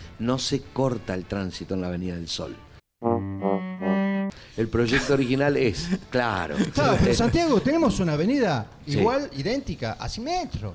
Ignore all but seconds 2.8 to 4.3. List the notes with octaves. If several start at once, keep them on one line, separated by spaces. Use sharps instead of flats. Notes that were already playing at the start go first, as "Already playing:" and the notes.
G2 A#2
G2 F#3
F#2 G3